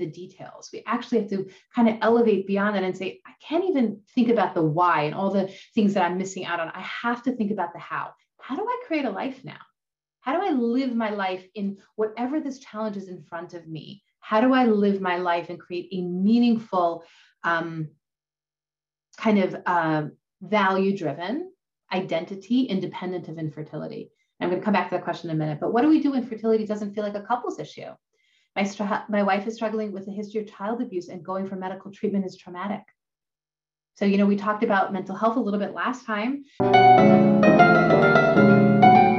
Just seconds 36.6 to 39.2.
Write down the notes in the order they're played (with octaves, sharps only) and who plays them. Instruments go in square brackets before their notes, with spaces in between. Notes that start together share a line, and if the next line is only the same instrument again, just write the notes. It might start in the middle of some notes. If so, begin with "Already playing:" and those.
Already playing: [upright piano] B2 G3 B3 D4
[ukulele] F#5
[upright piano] D3 F3 G#3 C#4 [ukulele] E5
[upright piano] E3 A3 C4 F4 [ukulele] D#5
[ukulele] F5
E5
[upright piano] D3 G3 A#3 D4 [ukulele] E5
[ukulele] F5
E5
[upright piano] C3 E3 G#3 C#4 [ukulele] F5
[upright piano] A2 F#3 B3 [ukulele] F#5
[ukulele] G5